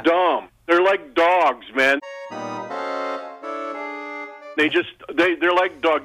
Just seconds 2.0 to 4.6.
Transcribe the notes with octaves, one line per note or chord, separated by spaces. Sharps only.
C#5 A#5
A#2 G3 B3 D#4 B5 D#6
C#4 F#4 A4 C5 D#5 F5
D4 E4 A4 C#5
D4 G#4
D5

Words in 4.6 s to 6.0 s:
They just they they're like dog.